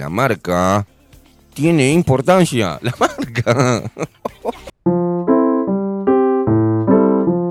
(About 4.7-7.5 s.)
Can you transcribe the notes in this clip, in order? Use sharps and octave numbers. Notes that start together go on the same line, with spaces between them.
F3
C4 E4 A4
G3
C4 G4
A2
G3 C4 E4 A4
F3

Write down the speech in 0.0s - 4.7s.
la marca tiene importancia. La marca.